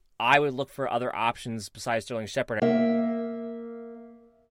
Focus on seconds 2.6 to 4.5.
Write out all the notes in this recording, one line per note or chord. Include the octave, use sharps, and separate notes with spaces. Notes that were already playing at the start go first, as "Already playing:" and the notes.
A#3 E5